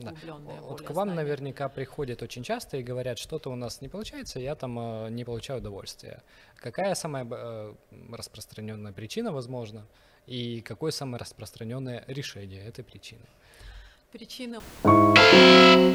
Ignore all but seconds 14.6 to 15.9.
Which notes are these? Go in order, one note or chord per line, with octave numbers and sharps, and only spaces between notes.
G#2 E4 C#6
E4 A4 C5 F5
F#3 C4